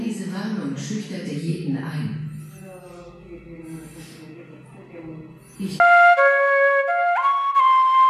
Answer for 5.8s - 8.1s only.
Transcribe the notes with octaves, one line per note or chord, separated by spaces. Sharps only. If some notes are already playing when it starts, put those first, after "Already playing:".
Already playing: F5
C#5
F5
C6
C#6
C#6
C6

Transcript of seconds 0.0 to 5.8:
diese Warnung schüchterte jeden ein. Ich